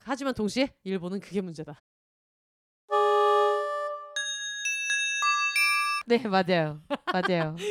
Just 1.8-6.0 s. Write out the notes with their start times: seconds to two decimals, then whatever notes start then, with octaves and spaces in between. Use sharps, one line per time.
2.91 G#4 D5
4.16 G#6
4.65 E7
4.90 G#6
5.22 D6
5.56 D7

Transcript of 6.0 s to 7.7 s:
네, 맞아요. 맞아요.